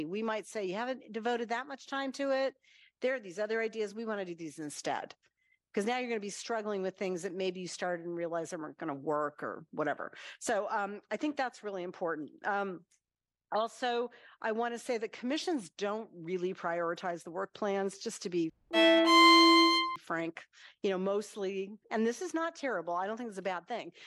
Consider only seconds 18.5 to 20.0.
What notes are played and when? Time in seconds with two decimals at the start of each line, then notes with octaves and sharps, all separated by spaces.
18.74 A3 E4 E5
19.06 C6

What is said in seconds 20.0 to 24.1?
frank, you know, mostly, and this is not terrible. I don't think it's a bad thing.